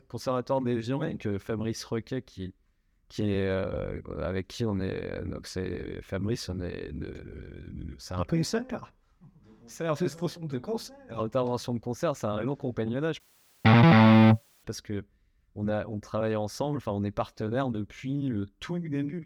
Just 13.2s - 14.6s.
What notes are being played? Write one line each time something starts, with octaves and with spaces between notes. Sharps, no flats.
A2
A#2
E3
A2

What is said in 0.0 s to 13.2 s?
conservatoire des avec euh, Fabrice Roquet qui, qui est euh, avec qui on est donc c'est Fabrice on est de- c'est un un peu une sœur. c'est un de concert intervention de concert c'est un long compagnonnage